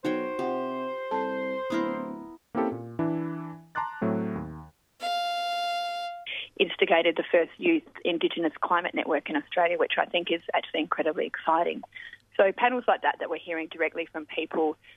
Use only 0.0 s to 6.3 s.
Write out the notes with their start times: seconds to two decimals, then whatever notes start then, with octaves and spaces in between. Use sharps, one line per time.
0.05 B1 D#4 F#4 C5 C#5 G5
0.39 C3 F4 G4 F#5
1.11 C2 A4 A5
1.70 D1 B3 E4 A#4
2.55 A#3 C4 C#4 E4 G4 A4
2.72 A#2
2.99 E3 D4 E4
3.75 A5 A#5 C6 D6 F#6 A6
4.01 A2 F#3 A3 C4
4.35 D#2
5.01 F5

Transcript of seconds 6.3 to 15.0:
instigated the first youth Indigenous climate network in Australia, which I think is actually incredibly exciting. So panels like that that we're hearing directly from people,